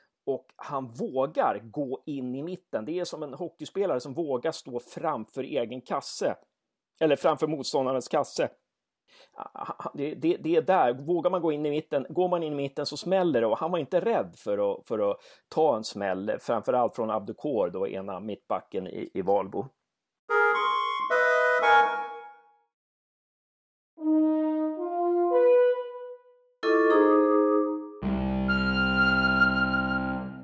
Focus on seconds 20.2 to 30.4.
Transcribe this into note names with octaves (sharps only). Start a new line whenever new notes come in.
G#4 A#4
C6 C#6
B4 D#5 E5
A#4 G#5 C#6
D#4
F4
B4
E4 F4 A4 D#5 C#6 D6
D#4 G#4 C5 A#5 D6 D#6
C2
F6